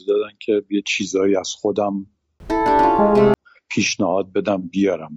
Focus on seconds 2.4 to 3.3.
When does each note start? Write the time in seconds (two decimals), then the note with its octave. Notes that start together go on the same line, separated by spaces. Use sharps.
2.50 E4 A4
2.66 D4 G4
2.79 C#4 F4
2.98 G#3
3.15 C3 A3